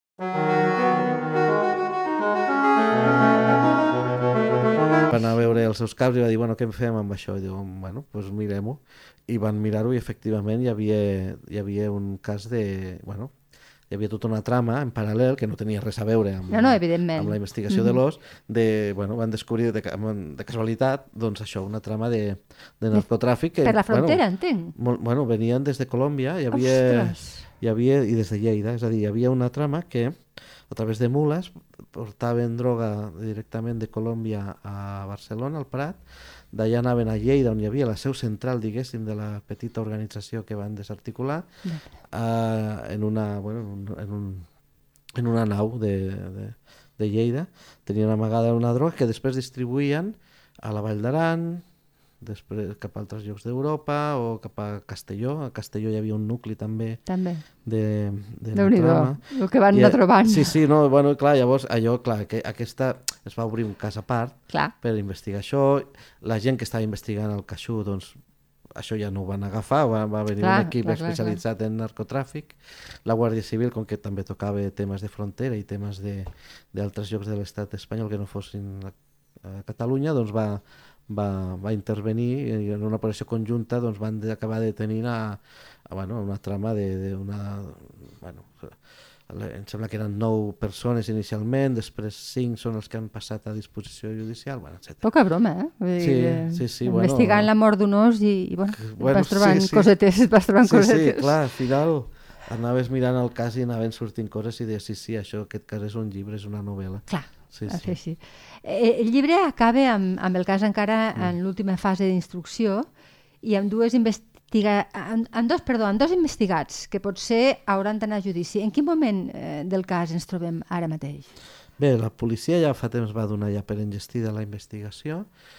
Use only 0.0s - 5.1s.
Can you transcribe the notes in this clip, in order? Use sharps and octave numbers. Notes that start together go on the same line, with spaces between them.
F#3
D#3
F#4
F#3
B3
D#3
D#3
D#3
F#4
G#3
F#4
F#4
F#4
D#4
G#3
F#4
C#4
G#4
A3
B2
C#4
A3
B2
C#4
D#4
D#4
B2
B2
B2
A3
B2
A3
D#3
E4